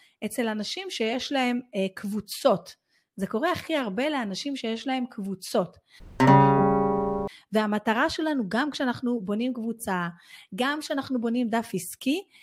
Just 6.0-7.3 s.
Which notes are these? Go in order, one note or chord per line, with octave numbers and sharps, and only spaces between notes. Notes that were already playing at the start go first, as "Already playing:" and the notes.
C3
C#3 G3
G3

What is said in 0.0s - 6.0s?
אצל אנשים שיש להם אה, קבוצות. זה קורה הכי הרבה לאנשים שיש להם קבוצות.